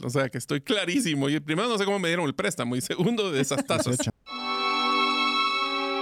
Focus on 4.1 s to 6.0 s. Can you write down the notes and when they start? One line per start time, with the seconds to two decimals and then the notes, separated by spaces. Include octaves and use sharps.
4.31 B3 D4 G4 C#6 E6
5.51 C#4 G4